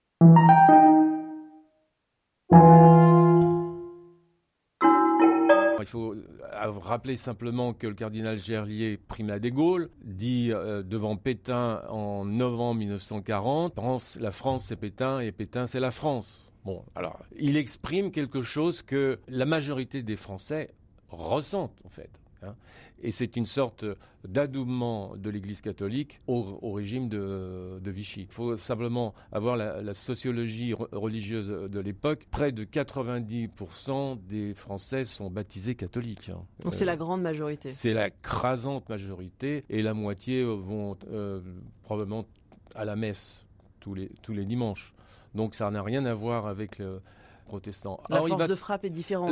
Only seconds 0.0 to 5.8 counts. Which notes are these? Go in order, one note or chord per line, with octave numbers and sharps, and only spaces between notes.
E3
A#5
G5
D#4
E3 F4 G#5
D4 E4 F#4 E6
E4 A#4 G5
D5 A#5 D#6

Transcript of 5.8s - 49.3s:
Il faut rappeler simplement que le cardinal Gerlier, primat des Gaules, dit euh, devant Pétain en novembre 1940, France, la France c'est Pétain et Pétain c'est la France. Bon, alors, il exprime quelque chose que la majorité des Français ressentent en fait. Hein et c'est une sorte d'adoubement de l'Église catholique au, au régime de, de, Vichy. Il faut simplement avoir la, la sociologie religieuse de l'époque. Près de 90% des Français sont baptisés catholiques. Hein. Donc euh, c'est la grande majorité. C'est la crasante majorité et la moitié vont euh, probablement à la messe tous les, tous les dimanches. Donc ça n'a rien à voir avec le protestant. La Alors, force va... de frappe est différente.